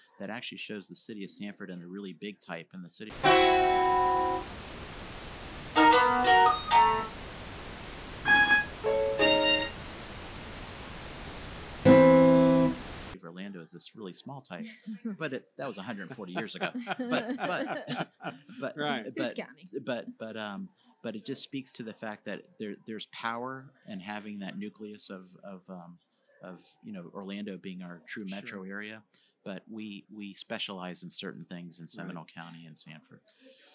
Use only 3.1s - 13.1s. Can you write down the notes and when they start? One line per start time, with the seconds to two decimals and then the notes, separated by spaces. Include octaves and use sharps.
3.24 C4 E4 F#4
5.76 D#4 A#4 A#5 F6
5.91 A#3 B3
6.24 F#4 A#4
6.46 D#6
6.71 A3 A#5
8.27 G#5
8.84 A4 C#5
9.19 D#4 G#4 C#5 A#5 F6
11.85 E3 C4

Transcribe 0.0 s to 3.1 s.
that actually shows the city of Sanford in the really big type, and the city